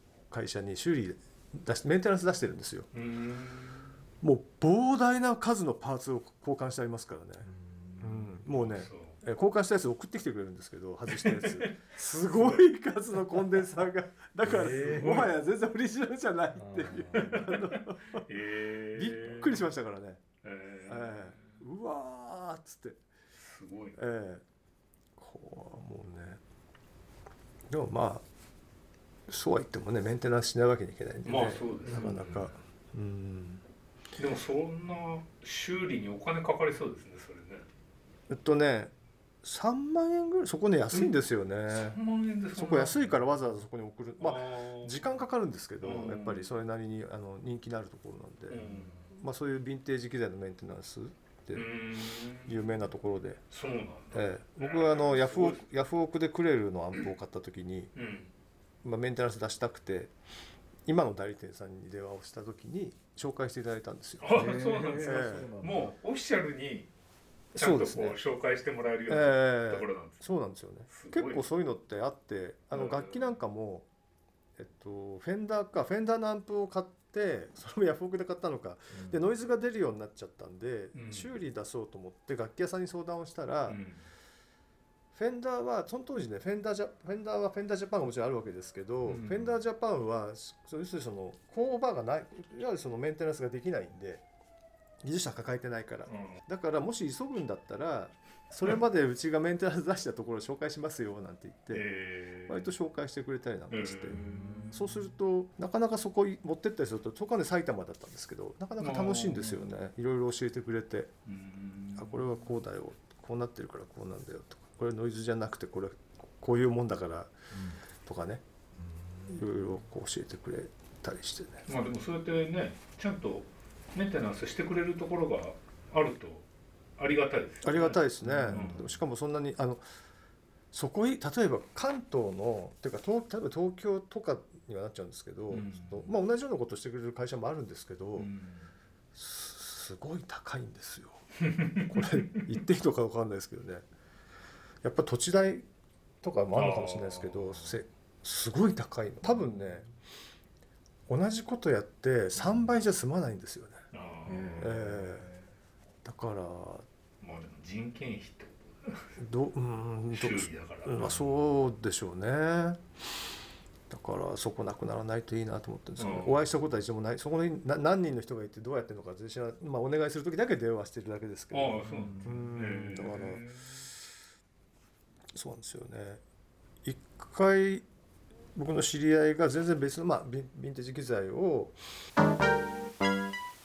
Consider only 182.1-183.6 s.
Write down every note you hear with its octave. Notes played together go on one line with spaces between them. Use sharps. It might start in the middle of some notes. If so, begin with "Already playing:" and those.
F#2 D#3 G#3 D4 E4
D2 G3 A#4 G5
G2 F5 B5 F6 G#6
B5